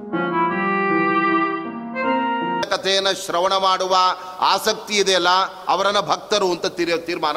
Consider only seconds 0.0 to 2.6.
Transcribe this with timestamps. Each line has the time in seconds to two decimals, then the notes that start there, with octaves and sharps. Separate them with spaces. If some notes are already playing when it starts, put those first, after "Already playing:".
Already playing: G#3 A#3
0.12 F3 C#4
0.31 E4
0.50 G3 G4
0.89 E3
1.27 E4
1.65 A#3
1.95 C5
2.04 C4 A#4
2.41 F3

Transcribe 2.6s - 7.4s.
ಕಥೆಯನ್ನು ಶ್ರವಣ ಮಾಡುವ ಆಸಕ್ತಿ ಇದೆಯಲ್ಲ ಅವರನ್ನು ಭಕ್ತರು ಅಂತ ತೀರ್ ತೀರ್ಮಾನ